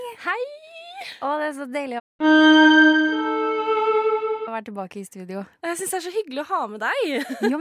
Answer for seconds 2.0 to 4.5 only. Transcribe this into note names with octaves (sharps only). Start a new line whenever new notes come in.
D#4 G6
A4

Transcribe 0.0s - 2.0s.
Hei! Å, det er så deilig